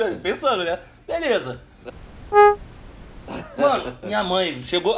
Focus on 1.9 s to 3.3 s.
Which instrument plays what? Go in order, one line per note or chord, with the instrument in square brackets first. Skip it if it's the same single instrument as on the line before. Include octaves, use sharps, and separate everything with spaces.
[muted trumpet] G#4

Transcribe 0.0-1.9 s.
Pensando, né? Beleza.